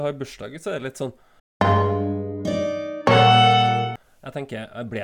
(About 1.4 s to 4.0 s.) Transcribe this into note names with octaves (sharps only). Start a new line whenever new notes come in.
G2 G#3 F4
D#4 D5
A#2 G3 A#3 A4 C#5 F#5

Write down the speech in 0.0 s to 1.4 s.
har bursdag, så er det litt sånn